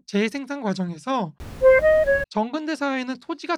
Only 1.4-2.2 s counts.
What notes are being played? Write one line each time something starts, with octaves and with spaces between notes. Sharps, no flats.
C5
D#5
C#5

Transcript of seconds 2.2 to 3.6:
정근대 사회는 토지가